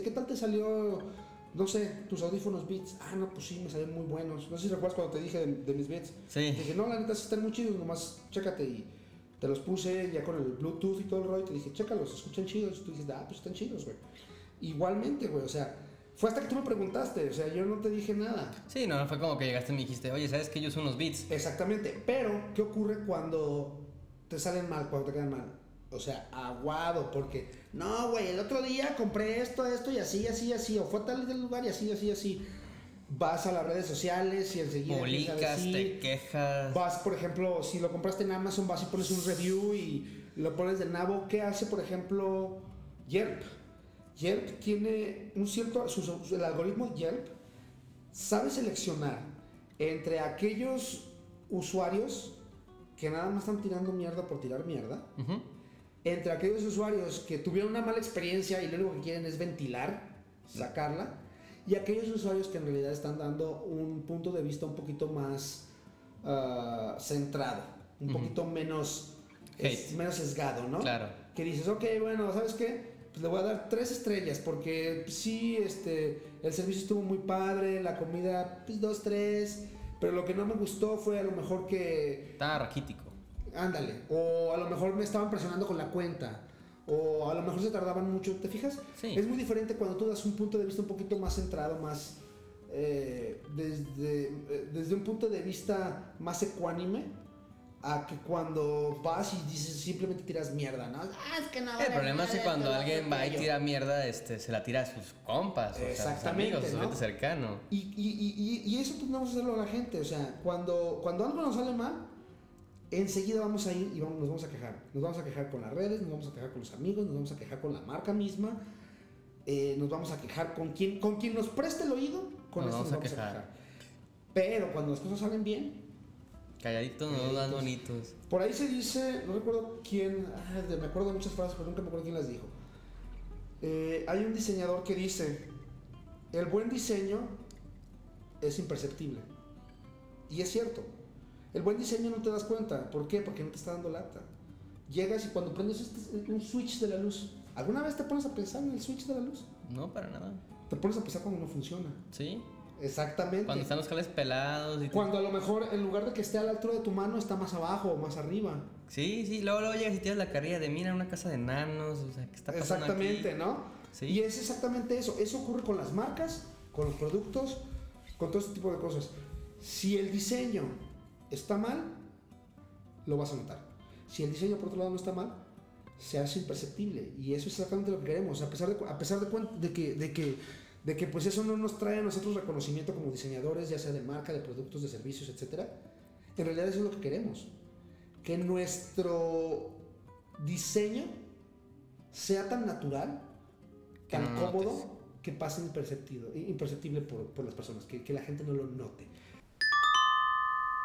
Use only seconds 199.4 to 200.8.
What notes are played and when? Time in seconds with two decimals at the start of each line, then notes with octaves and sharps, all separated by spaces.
199.61 A6
199.72 D6
199.83 D#6
199.95 C6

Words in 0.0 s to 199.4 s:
¿qué tal te salió, no sé, tus audífonos Beats? Ah, no, pues sí, me salieron muy buenos. No sé si recuerdas cuando te dije de, de mis Beats. Sí. Te dije, no, la neta, están muy chidos, nomás chécate y te los puse ya con el Bluetooth y todo el rollo. Y te dije, chécalos, escuchan chidos. Y tú dices, ah, pues están chidos, güey. Igualmente, güey, o sea, fue hasta que tú me preguntaste, o sea, yo no te dije nada. Sí, no, no fue como que llegaste y me dijiste, oye, ¿sabes que yo uso unos beats? Exactamente, pero ¿qué ocurre cuando te salen mal, cuando te quedan mal? O sea, aguado, porque no, güey, el otro día compré esto, esto y así, así, así, o fue a tal del lugar y así, así, así. Vas a las redes sociales y enseguida Publicas, te quejas. Vas, por ejemplo, si lo compraste en Amazon, vas y pones un review y lo pones de nabo. ¿Qué hace, por ejemplo, Yelp? Yelp tiene un cierto. su- su- el algoritmo Yelp sabe seleccionar entre aquellos usuarios que nada más están tirando mierda por tirar mierda, entre aquellos usuarios que tuvieron una mala experiencia y lo único que quieren es ventilar, sacarla, y aquellos usuarios que en realidad están dando un punto de vista un poquito más ah, centrado, un poquito menos, es- menos sesgado, ¿no? Claro. Que dices, ok, bueno, ¿sabes qué? Pues le voy a dar tres estrellas porque pues, sí, este, el servicio estuvo muy padre, la comida, pues dos, tres, pero lo que no me gustó fue a lo mejor que Estaba raquítico. Ándale. O a lo mejor me estaban presionando con la cuenta. O a lo mejor se tardaban mucho. ¿Te fijas? Sí. Es muy diferente cuando tú das un punto de vista un poquito más centrado, más. eh, desde, eh, desde un punto de vista más ecuánime. A que cuando vas y dices simplemente tiras mierda, ¿no? Ah, es que no. El problema es que cuando alguien va y tira mierda, este, se la tira a sus compas, o sea, a sus Exactamente, amigos, a su ¿no? gente cercano. Y, y, y, eso vamos a hacerlo a la gente. O sea, cuando, cuando algo nos sale mal, enseguida vamos a ir y vamos, nos vamos a quejar. Nos vamos a quejar con las redes, nos vamos a quejar con los amigos, nos vamos a quejar con la marca misma, eh, nos vamos a quejar con quien, con quien nos preste el oído, con Nos eso vamos nos vamos a quejar. quejar. Pero cuando las cosas salen bien, Calladitos, no dan bonitos. por ahí se dice, no recuerdo quién, ah, me acuerdo de muchas frases, pero nunca me acuerdo quién las dijo. Eh, hay un diseñador que dice, el buen diseño es imperceptible. Y es cierto, el buen diseño no te das cuenta. ¿Por qué? Porque no te está dando lata. Llegas y cuando prendes este- un switch de la luz, ¿alguna vez te pones a pensar en el switch de la luz? No, para nada. Te pones a pensar cuando no funciona. ¿Sí? Exactamente. Cuando están los cables pelados y Cuando a lo mejor en lugar de que esté a la altura de tu mano está más abajo o más arriba. Sí, sí, luego, luego llegas y tiras la carrilla de mira una casa de nanos, o sea, ¿qué está pasando Exactamente, aquí? ¿no? Sí. Y es exactamente eso. Eso ocurre con las marcas, con los productos, con todo este tipo de cosas. Si el diseño está mal, lo vas a notar. Si el diseño por otro lado no está mal, se hace imperceptible. Y eso es exactamente lo que queremos. A pesar de, a pesar de que, de, que, de que pues eso no nos trae a nosotros reconocimiento como diseñadores, ya sea de marca, de productos, de servicios, etc. En realidad eso es lo que queremos. Que nuestro diseño sea tan natural, Que tan no cómodo, notes. que pase imperceptible, imperceptible por, por las personas, que, que la gente no lo note.